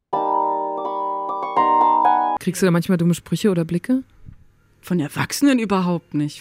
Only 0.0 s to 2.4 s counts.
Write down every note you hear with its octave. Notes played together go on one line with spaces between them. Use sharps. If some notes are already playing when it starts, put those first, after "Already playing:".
G3 A#3 D#4 A5 B5
D6
B5 C#6
D6
C#6
G3 B3 D#4 A#5 C6
A5 B5
F#5 G#5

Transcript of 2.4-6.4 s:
Kriegst du da manchmal dumme Sprüche oder Blicke? Von Erwachsenen überhaupt nicht.